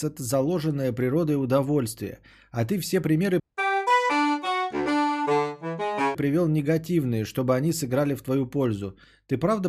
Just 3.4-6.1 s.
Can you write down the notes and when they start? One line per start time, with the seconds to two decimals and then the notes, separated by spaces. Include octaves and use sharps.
3.59 G4
3.88 B4
4.10 D4
4.44 F#4
4.73 D2
4.86 D4
5.27 D3
5.63 E3
5.79 G#3
5.98 C#3